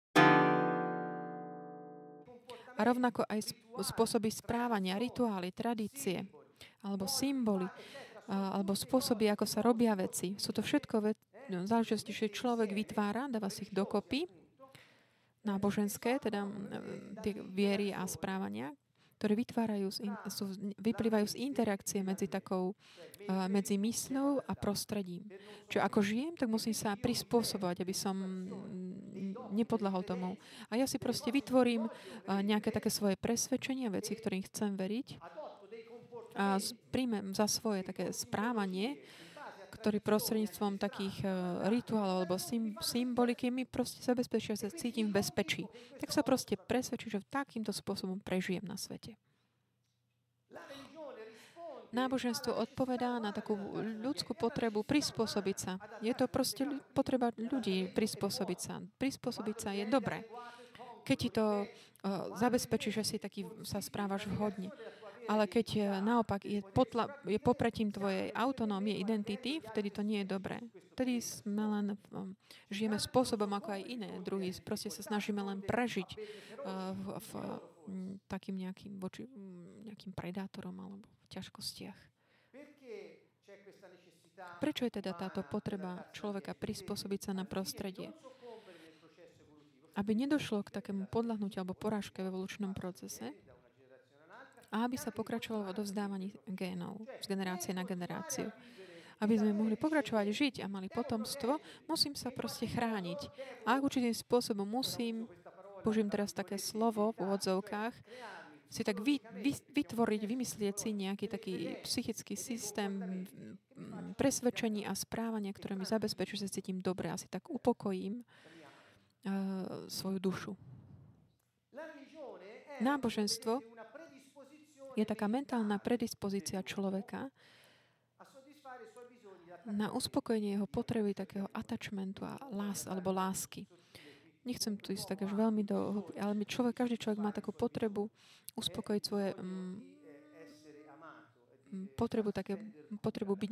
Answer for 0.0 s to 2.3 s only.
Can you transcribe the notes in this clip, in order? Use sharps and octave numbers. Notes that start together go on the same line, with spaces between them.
D3 F3 B3 D#4 G4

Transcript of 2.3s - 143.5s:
A rovnako aj spôsoby správania, rituály, tradície alebo symboly alebo spôsoby, ako sa robia veci. Sú to všetko ve- no, záležitosti, že človek vytvára, dáva si ich dokopy náboženské, teda tie viery a správania, ktoré vytvárajú, sú, vyplývajú z interakcie medzi takou, uh, medzi mysľou a prostredím. Čiže ako žijem, tak musím sa prispôsobovať, aby som nepodlahol tomu. A ja si proste vytvorím uh, nejaké také svoje presvedčenia, veci, ktorým chcem veriť a príjmem za svoje také správanie, ktorý prostredníctvom takých uh, rituálov alebo symboliky mi proste zabezpečia, že sa cítim v bezpečí. Tak sa proste presvedčím, že takýmto spôsobom prežijem na svete. Náboženstvo odpovedá na takú ľudskú potrebu prispôsobiť sa. Je to proste potreba ľudí prispôsobiť sa. Prispôsobiť sa je dobré. Keď ti to uh, zabezpečí, že si taký sa správaš vhodne. Ale keď e, naopak je, potla, je popretím tvojej autonómie, identity, vtedy to nie je dobré. Vtedy sme len, um, žijeme spôsobom ako aj iné druhy. Proste sa snažíme len prežiť uh, v, v takým nejakým, voči, nejakým predátorom alebo v ťažkostiach. Prečo je teda táto potreba človeka prispôsobiť sa na prostredie? Aby nedošlo k takému podľahnutiu alebo porážke v evolučnom procese, a aby sa pokračovalo v odovzdávaní génov z generácie na generáciu. Aby sme mohli pokračovať žiť a mali potomstvo, musím sa proste chrániť. A určitým spôsobom musím, použijem teraz také slovo v úvodzovkách, si tak vy, vy, vytvoriť, vymyslieť si nejaký taký psychický systém presvedčení a správania, ktoré mi zabezpečí, že sa cítim dobre a si tak upokojím uh, svoju dušu. Náboženstvo je taká mentálna predispozícia človeka na uspokojenie jeho potreby takého attachmentu a lás, alebo lásky. Nechcem tu ísť tak až veľmi do ale my človek, každý človek má takú potrebu uspokojiť svoje um, potrebu, také, potrebu byť